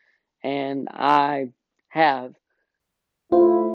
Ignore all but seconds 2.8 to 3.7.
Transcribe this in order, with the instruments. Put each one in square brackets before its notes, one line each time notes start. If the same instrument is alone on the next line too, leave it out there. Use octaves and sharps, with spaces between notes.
[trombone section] A3 E4 [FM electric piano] F4 C5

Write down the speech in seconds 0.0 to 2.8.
And I have,